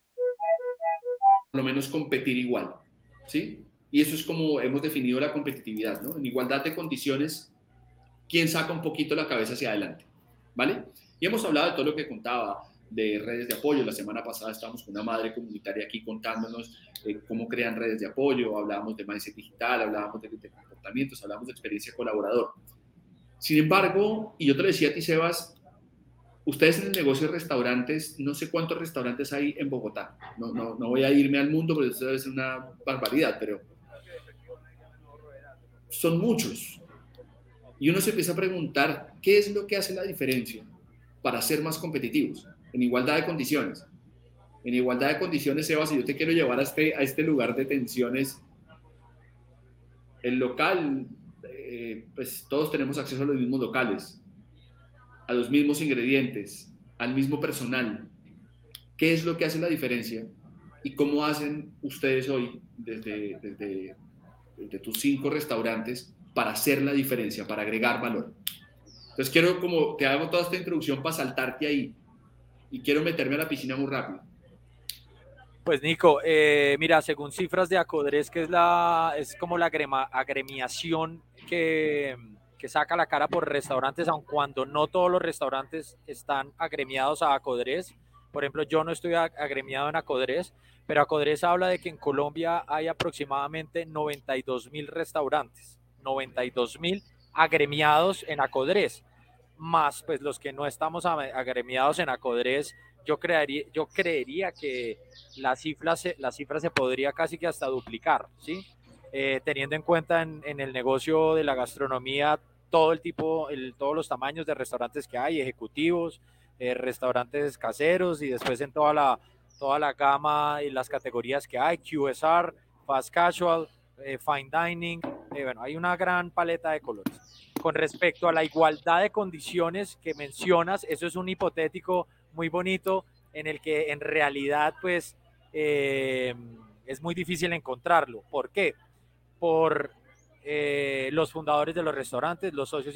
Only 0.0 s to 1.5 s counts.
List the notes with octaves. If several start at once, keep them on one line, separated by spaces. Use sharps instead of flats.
B4
E5 G#5
B4
E5 G#5
B4
G5 B5